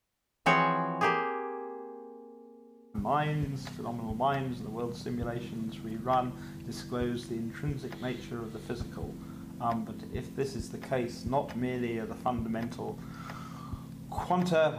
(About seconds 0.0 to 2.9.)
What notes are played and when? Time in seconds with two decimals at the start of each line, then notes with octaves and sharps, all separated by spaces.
0.46 E3 F3 C4 F#4 G#4 C#5
1.01 A#3 G4 G#4